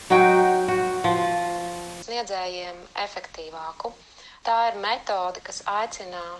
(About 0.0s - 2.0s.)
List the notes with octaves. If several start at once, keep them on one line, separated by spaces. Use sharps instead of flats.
F#3 D#4 F#4 G5
F#4
F3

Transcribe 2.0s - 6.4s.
sniedzējiem efektīvāku. Tā ir metode, kas aicina